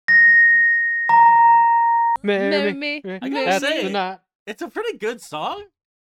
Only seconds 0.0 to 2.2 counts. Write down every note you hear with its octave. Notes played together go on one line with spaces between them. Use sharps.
A#6
A#5